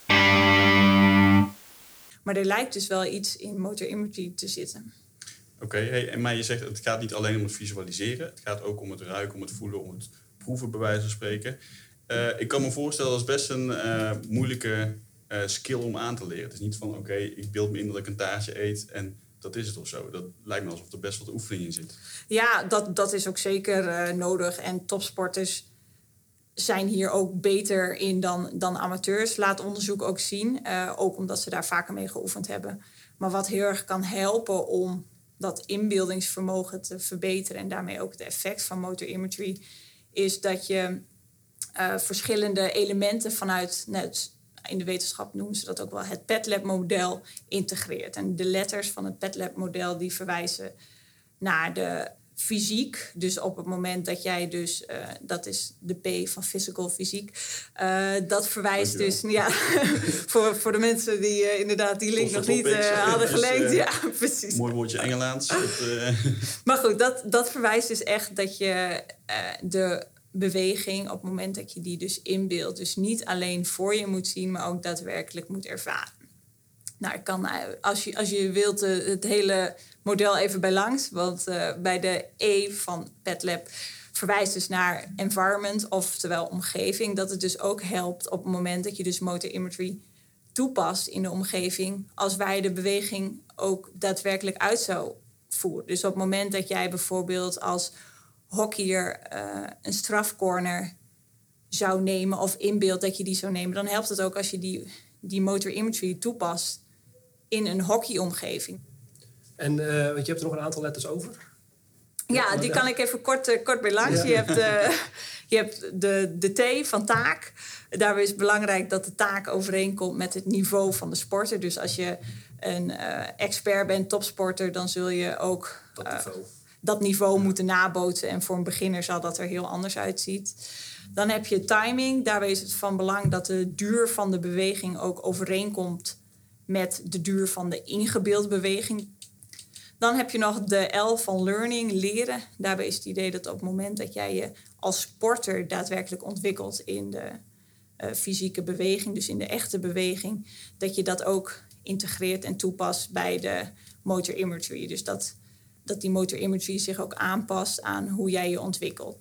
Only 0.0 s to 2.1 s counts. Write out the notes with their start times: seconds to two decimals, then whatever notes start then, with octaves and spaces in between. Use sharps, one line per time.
0.10 G2 G3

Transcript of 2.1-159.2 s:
Maar er lijkt dus wel iets in motor imagery te zitten. Oké, maar je zegt het gaat niet alleen om het visualiseren. Het gaat ook om het ruiken, om het voelen, om het proeven bij wijze van spreken. Uh, ik kan me voorstellen dat is best een moeilijke skill om aan te leren. Het is niet van oké, ik beeld me in dat ik een taartje eet en dat is het of zo. Dat lijkt me alsof er best wat oefening in zit. Ja, dat, dat is ook zeker uh, nodig. En topsporters zijn hier ook beter in dan, dan amateurs. Laat onderzoek ook zien. Uh, ook omdat ze daar vaker mee geoefend hebben. Maar wat heel erg kan helpen om dat inbeeldingsvermogen te verbeteren... en daarmee ook het effect van motor imagery... is dat je verschillende elementen vanuit... Nou, in de wetenschap noemen ze dat ook wel het PetLab-model integreert. En de letters van het PetLab-model die verwijzen naar de fysiek. Dus op het moment dat jij dus, uh, dat is de P van physical fysiek, uh, dat verwijst dus, ja, voor, voor de mensen die uh, inderdaad die link nog niet hadden gelezen. ja, precies. Mooi woordje Engelands. Dat, maar goed, dat, dat verwijst dus echt dat je de beweging op het moment dat je die dus inbeeldt. Dus niet alleen voor je moet zien, maar ook daadwerkelijk moet ervaren. Nou, ik kan, als je, als je wilt het hele model even bij langs. Want uh, bij de E van PetLab verwijst dus naar environment, oftewel omgeving. Dat het dus ook helpt op het moment dat je dus motor imagery toepast in de omgeving. Als wij de beweging ook daadwerkelijk uit zou voeren. Dus op het moment dat jij bijvoorbeeld als hockeyer uh, een strafcorner zou nemen of inbeeld dat je die zou nemen, dan helpt het ook als je die, die motor imagery toepast in een hockeyomgeving. En uh, want je hebt er nog een aantal letters over. Ja, die kan ik even kort, uh, kort bij langs. Ja. Je hebt, uh, je hebt de, de T van taak. Daarbij is het belangrijk dat de taak overeenkomt met het niveau van de sporter. Dus als je een expert bent, topsporter, dan zul je ook dat niveau moeten nabootsen. En voor een beginner zal dat er heel anders uitziet. Dan heb je timing. Daarbij is het van belang dat de duur van de beweging ook overeenkomt met de duur van de ingebeelde beweging. Dan heb je nog de L van learning, leren. Daarbij is het idee dat op het moment dat jij je als sporter daadwerkelijk ontwikkelt in de uh, fysieke beweging, dus in de echte beweging, dat je dat ook integreert en toepast bij de motor imagery. Dus dat dat die motor imagery zich ook aanpast aan hoe jij je ontwikkelt.